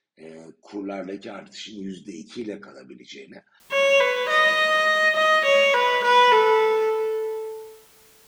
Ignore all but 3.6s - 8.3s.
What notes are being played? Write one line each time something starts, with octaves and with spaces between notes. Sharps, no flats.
C#5
B4
D#5
D#5
C#5
B4
B4
A4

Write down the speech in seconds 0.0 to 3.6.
e, kurlardaki artışın %2 ile kalabileceğini,